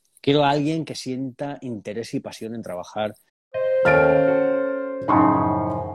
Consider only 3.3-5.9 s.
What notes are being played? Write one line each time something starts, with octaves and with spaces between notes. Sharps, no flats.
C5 D#5
D#2 A3 C#4 F6 A6 D7
F#4 A4
F#2 A2 C#3 F3 D#4 C6 C#6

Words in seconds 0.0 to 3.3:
quiero a alguien que sienta interés y pasión en trabajar.